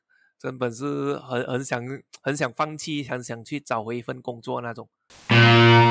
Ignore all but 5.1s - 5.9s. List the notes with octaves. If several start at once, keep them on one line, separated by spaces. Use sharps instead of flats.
A#2